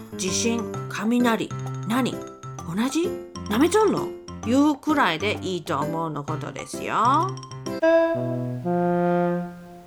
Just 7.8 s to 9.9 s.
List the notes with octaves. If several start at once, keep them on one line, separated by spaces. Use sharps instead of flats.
E4
B2
F3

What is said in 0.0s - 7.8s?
地震雷何？同じ？なめとんの？言うくらいでいいと思うのことですよ。